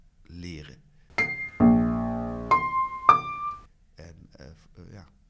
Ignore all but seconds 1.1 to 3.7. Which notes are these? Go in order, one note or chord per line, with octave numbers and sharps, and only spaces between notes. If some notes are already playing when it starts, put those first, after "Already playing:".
C7
A#1
C6
D6